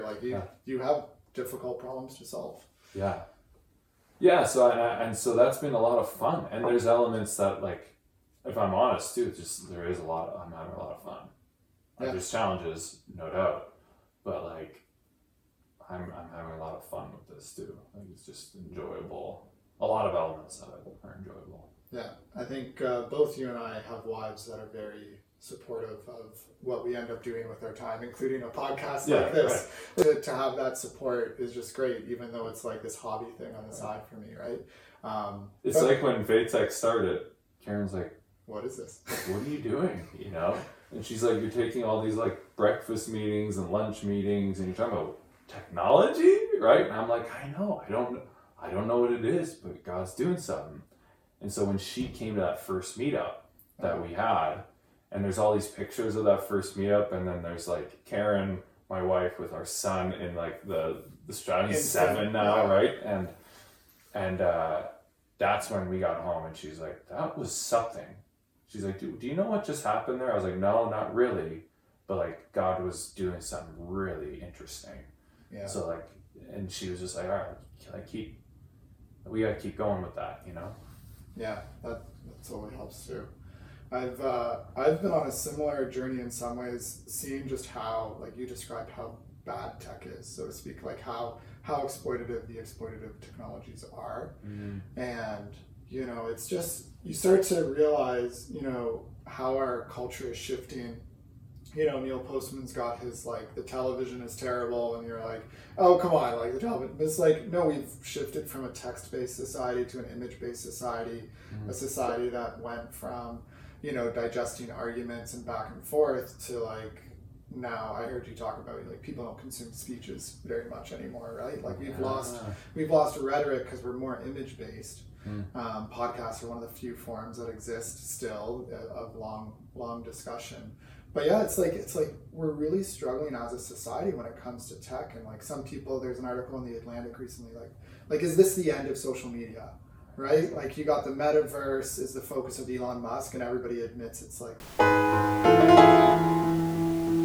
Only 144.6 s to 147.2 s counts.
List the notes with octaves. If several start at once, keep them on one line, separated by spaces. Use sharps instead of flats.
G#2 G#4 B4
G#2
E3 F4 A4
E4
F4
E3 E4 G#4
E3
E3
E3
E3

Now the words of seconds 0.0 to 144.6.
Like you Yeah. you have difficult problems to solve. Yeah. Yeah, so and, I- and so that's been a lot of fun, and there's elements that like, if I'm honest too, just there is a lot. Of, I'm having a lot of fun. Yeah. There's challenges, no doubt, but like, I'm I'm having a lot of fun with this too. Like it's just enjoyable. A lot of elements of it are enjoyable. Yeah, I think uh, both you and I have wives that are very supportive of what we end up doing with our time, including a podcast Yeah, like this. To, to have that support is just great, even though it's like this hobby thing on the side for me, right? Um, It's but- like when Faith Tech started. Karen's like, what is this? what are you doing? You know? And she's like, you're taking all these like breakfast meetings and lunch meetings, and you're talking about technology, right? And I'm like, I know, I don't, I don't know what it is, but God's doing something. And so when she came to that first meetup that we had, and there's all these pictures of that first meetup, and then there's like Karen, my wife, with our son in like the the strategy In seven now, yeah. right? And and uh, that's when we got home, and she's like, that was something. She's like, do, do you know what just happened there? I was like, no, not really. But like, God was doing something really interesting. Yeah. So like, and she was just like, all right, can I keep, we gotta keep going with that, you know? Yeah, that that totally helps too. I've uh, I've been on a similar journey in some ways, seeing just how like you described how bad tech is, so to speak, like how how exploitative the exploitative technologies are, and you know it's just you start to realize you know how our culture is shifting. You know, Neil Postman's got his like the television is terrible, and you're like, oh come on, like the television. It's like no, we've shifted from a text-based society to an image-based society, a society that went from you know digesting arguments and back and forth to like now I heard you talk about like people don't consume speeches very much anymore, right? Like we've lost Ah. we've lost rhetoric because we're more image based. Hmm. Um, podcasts are one of the few forms that exist still uh, of long long discussion. But yeah, it's like it's like we're really struggling as a society when it comes to tech. And like some people, there's an article in the Atlantic recently, like like is this the end of social media? Right? Like you got the metaverse is the focus of Elon Musk, and everybody admits it's like